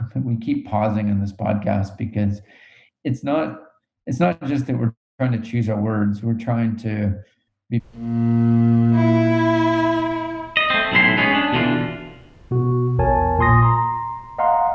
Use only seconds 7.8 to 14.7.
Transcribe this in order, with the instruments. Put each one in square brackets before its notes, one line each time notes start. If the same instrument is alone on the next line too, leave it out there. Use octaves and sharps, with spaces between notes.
[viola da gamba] A#2
[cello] E4
[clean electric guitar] D#5
A3 C4
B1 A2 E3 E4 C6
G#3 B3 C#4 G#4
D4
B2 D3 E3 F4
[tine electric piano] B2 F#4
A#1 E2 A#4 C#5 G#5 A5
A#2 G#5 C6 D#6 A#6
A#5 C6
D#5 F5 F#5 A#5 C6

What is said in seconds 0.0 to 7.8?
we keep pausing in this podcast because it's not. It's not just that we're trying to choose our words. We're trying to be